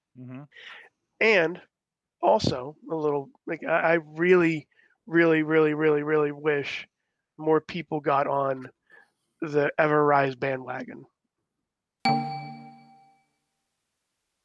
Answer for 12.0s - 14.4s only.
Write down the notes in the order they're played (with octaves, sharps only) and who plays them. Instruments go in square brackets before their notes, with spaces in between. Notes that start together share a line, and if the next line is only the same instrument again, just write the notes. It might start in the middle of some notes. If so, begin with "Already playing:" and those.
[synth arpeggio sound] D3 A#3 [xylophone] G5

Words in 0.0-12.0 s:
Mm-hmm. And also a little like I, I really, really, really, really, really wish more people got on the Ever Rise bandwagon.